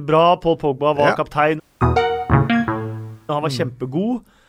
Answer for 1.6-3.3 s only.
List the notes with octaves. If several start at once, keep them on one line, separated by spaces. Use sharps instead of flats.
E2 B2 D#6
A#4 F#5
D#2 A2 C#3
A#3 G#6
A2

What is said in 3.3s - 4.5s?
og han var kjempegod.